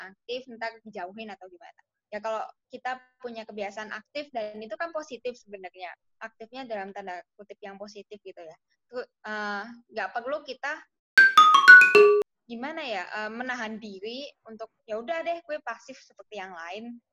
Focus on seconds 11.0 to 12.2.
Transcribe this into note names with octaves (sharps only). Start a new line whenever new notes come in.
G6
D#6
C#6
F#6
D#7
G#4